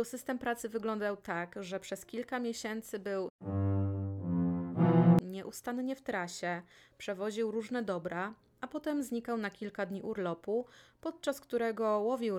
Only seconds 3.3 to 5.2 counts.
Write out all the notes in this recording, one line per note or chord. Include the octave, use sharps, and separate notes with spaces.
G2
F2
B2 E3 F3